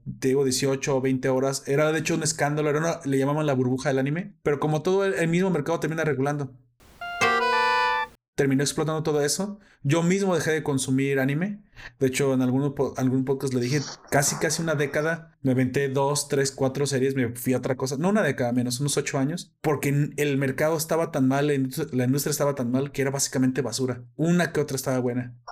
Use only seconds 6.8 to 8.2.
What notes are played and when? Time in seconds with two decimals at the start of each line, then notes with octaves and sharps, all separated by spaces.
7.01 F5
7.21 A#3 F#4 G4 C5
7.40 B4
7.53 A5 D6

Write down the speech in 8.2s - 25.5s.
terminó explotando todo eso. Yo mismo dejé de consumir anime. De hecho, en algún, algún podcast le dije casi, casi una década. Me aventé dos, tres, cuatro series, me fui a otra cosa. No una década, menos unos ocho años. Porque el mercado estaba tan mal, la industria, estaba tan mal que era básicamente basura. Una que otra estaba buena.